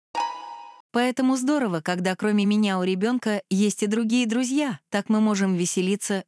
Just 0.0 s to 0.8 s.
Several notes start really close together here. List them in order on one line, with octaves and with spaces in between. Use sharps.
A#5 G#5 B5